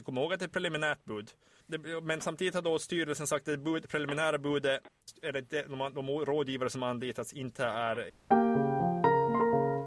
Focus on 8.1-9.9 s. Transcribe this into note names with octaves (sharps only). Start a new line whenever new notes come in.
A#3 G4 G5
C#3
F3
C#3 A#4 A#5
A#3
C6
A#4 A#5
C#3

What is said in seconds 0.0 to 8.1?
komma ihåg att det är ett preliminärt bud. Det, men samtidigt har då styrelsen sagt att det preliminära budet eller det, de, de rådgivare som anlitats inte är,